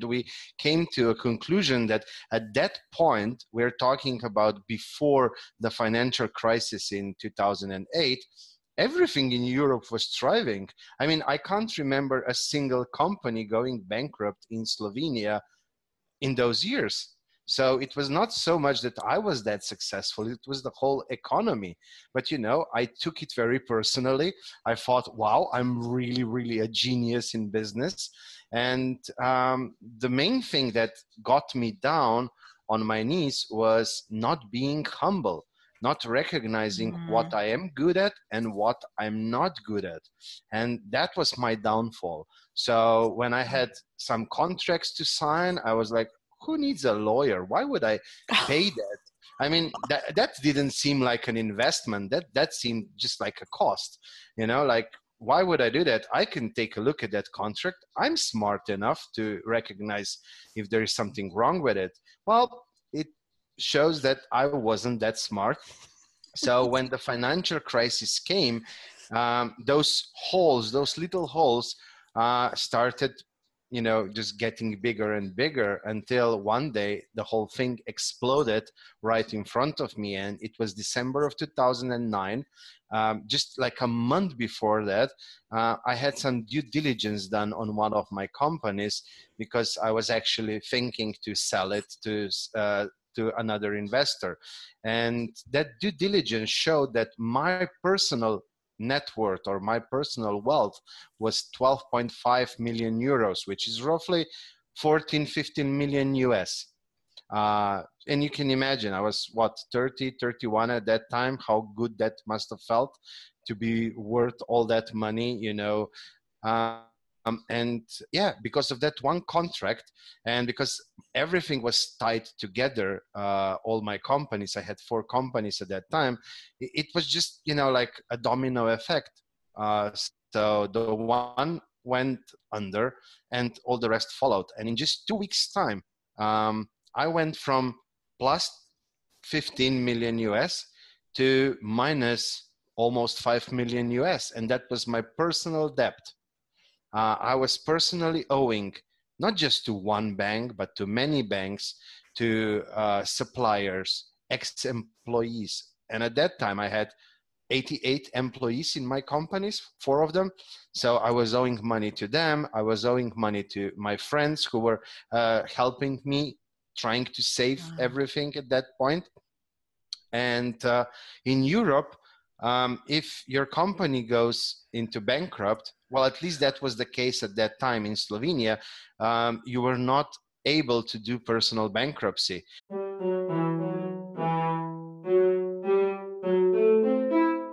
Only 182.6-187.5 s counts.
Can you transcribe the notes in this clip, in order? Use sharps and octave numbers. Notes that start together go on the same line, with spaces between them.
G3
F#3
E3
F#3
E3
F#3
G3
F#3
A3
C4
E4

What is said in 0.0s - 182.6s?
we came to a conclusion that at that point we're talking about before the financial crisis in 2008 everything in europe was thriving. I mean i can't remember a single company going bankrupt in slovenia in those years so it was not so much that I was that successful, it was the whole economy. But you know, I took it very personally. I thought, wow, I'm really, really a genius in business. And um, the main thing that got me down on my knees was not being humble not recognizing mm. what I am good at and what I'm not good at. And that was my downfall. So when I had some contracts to sign, I was like, who needs a lawyer? Why would I pay that? I mean, that that didn't seem like an investment. That that seemed just like a cost. You know, like why would I do that? I can take a look at that contract. I'm smart enough to recognize if there is something wrong with it. Well, it shows that I wasn't that smart. So when the financial crisis came, um, those holes, those little holes, uh, started you know just getting bigger and bigger until one day the whole thing exploded right in front of me. And it was december of 2009 um, just like a month before that uh, i had some due diligence done on one of my companies because i was actually thinking to sell it to uh, to another investor. And that due diligence showed that my personal net worth or my personal wealth was 12.5 million euros, which is roughly 14, 15 million US. Uh, and you can imagine, I was what 30, 31 at that time. How good that must have felt to be worth all that money, you know. Uh, um, and yeah, because of that one contract, and because everything was tied together, uh, all my companies, I had four companies at that time, it, it was just, you know, like a domino effect. Uh, so the one went under and all the rest followed. And in just two weeks' time, um, I went from plus 15 million US to minus almost 5 million US. And that was my personal debt uh, I was personally owing not just to one bank, but to many banks, to uh, suppliers, ex employees. And at that time, I had 88 employees in my companies, four of them. So I was owing money to them. I was owing money to my friends who were uh, helping me, trying to save wow. everything at that point. And uh, in Europe, um, if your company goes into bankrupt, well, at least that was the case at that time in Slovenia, um, you were not able to do personal bankruptcy.